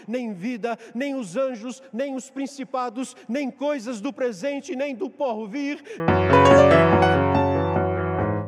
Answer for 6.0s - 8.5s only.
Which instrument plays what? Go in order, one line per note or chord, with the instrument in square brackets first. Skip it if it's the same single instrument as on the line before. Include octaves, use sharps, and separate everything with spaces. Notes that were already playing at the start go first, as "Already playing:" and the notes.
Already playing: [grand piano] E3
F#2
C#3 B4
C#5
F#2
D5
E3 E5
F#2
F#5
C#3
F#2 A5
E3
F#2
E3
G#2